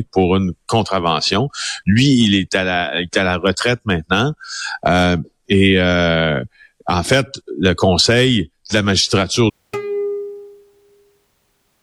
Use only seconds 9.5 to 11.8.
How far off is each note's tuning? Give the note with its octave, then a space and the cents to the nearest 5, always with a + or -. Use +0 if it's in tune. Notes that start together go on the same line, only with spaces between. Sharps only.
G#4 -40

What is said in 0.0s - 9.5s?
pour une contravention. Lui, il est à la, il est à la retraite maintenant euh, et en fait, le Conseil de la magistrature